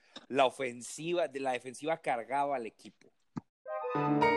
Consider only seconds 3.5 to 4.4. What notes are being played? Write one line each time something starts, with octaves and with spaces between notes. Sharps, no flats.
C5 D#5 G5
B4 A5 D#6
D3
A3 D4 D#4
A#4 A#5 C#7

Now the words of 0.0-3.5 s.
la ofensiva, la defensiva cargaba al equipo